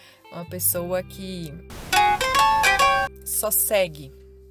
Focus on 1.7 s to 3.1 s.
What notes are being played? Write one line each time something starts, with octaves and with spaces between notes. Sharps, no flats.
F#4 G#4
C5 C6
C#5 A5
G4 C5 G5 G#5
C#5 G5